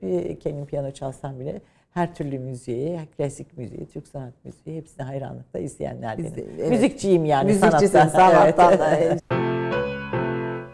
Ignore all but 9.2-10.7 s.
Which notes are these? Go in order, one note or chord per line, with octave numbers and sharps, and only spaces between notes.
C3 F3 A3
C#2 B4 C#5
C3 F3 A3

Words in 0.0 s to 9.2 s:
Bir kendim piyano çalsam bile her türlü müziği, klasik müziği, Türk sanat müziği hepsine hayranlıkla izleyenlerdenim. Evet. Müzikçiyim yani Müzikçisin, sanattan. sanattan evet.